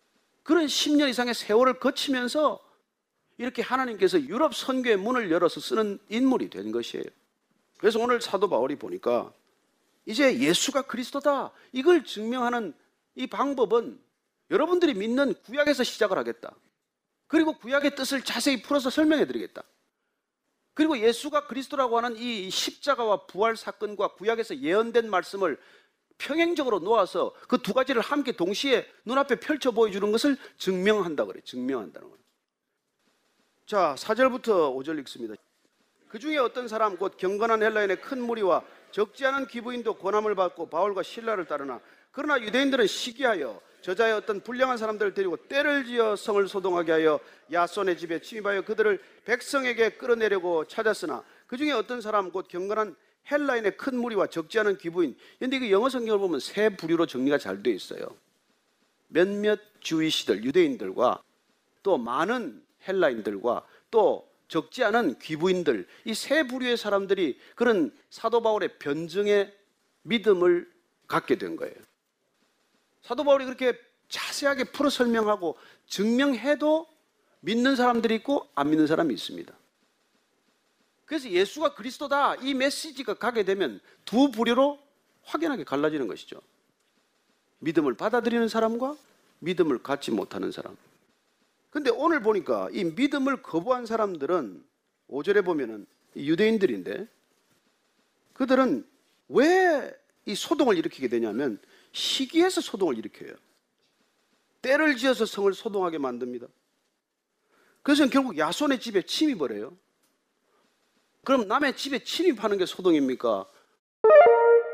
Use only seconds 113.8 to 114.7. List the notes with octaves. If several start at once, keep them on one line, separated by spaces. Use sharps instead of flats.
A4
D#5
D5
F5
A#4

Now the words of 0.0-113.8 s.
그런 10년 이상의 세월을 거치면서 이렇게 하나님께서 유럽 선교의 문을 열어서 쓰는 인물이 된 것이에요. 그래서 오늘 사도 바울이 보니까 이제 예수가 그리스도다. 이걸 증명하는 이 방법은 여러분들이 믿는 구약에서 시작을 하겠다. 그리고 구약의 뜻을 자세히 풀어서 설명해 드리겠다. 그리고 예수가 그리스도라고 하는 이 십자가와 부활 사건과 구약에서 예언된 말씀을 평행적으로 놓아서 그 두 가지를 함께 동시에 눈앞에 펼쳐 보여주는 것을 증명한다 그래. 증명한다는 거예요. 자, 4절부터 5절 읽습니다. 그 중에 어떤 사람 곧 경건한 헬라인의 큰 무리와 적지 않은 기부인도 권함을 받고 바울과 신라를 따르나 그러나 유대인들은 시기하여 저자의 어떤 불량한 사람들을 데리고 때를 지어 성을 소동하게 하여 야손의 집에 침입하여 그들을 백성에게 끌어내려고 찾았으나 그 중에 어떤 사람 곧 경건한 헬라인의 큰 무리와 적지 않은 기부인. 그런데 이거 영어 성경을 보면 세 부류로 정리가 잘 되어 있어요. 몇몇 주이시들, 유대인들과 또 많은 헬라인들과 또 적지 않은 귀부인들, 이 세 부류의 사람들이 그런 사도 바울의 변증의 믿음을 갖게 된 거예요. 사도 바울이 그렇게 자세하게 풀어 설명하고 증명해도 믿는 사람들이 있고 안 믿는 사람이 있습니다. 그래서 예수가 그리스도다 이 메시지가 가게 되면 두 부류로 확연하게 갈라지는 것이죠. 믿음을 받아들이는 사람과 믿음을 갖지 못하는 사람. 근데 오늘 보니까 이 믿음을 거부한 사람들은 5절에 보면은 유대인들인데 그들은 왜 이 소동을 일으키게 되냐면 시기에서 소동을 일으켜요. 때를 지어서 성을 소동하게 만듭니다. 그래서 결국 야손의 집에 침입을 해요. 그럼 남의 집에 침입하는 게 소동입니까?